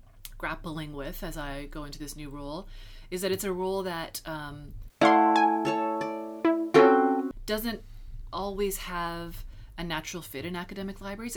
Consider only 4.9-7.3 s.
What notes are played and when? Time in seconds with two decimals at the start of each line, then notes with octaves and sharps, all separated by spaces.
5.01 A3 E4 D5 F5 F#5 C6
5.36 G#5
5.65 A4 C#5 A5
6.01 D5
6.45 E4
6.74 C4 C#4 F4 F#4 A4 G5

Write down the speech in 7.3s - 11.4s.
doesn't always have a natural fit in academic libraries.